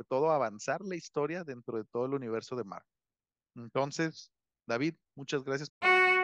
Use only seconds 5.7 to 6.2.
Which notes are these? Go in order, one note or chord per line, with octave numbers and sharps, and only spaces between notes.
F#4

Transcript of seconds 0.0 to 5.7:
todo, avanzar la historia dentro de todo el universo de Marvel. Entonces, David, muchas gracias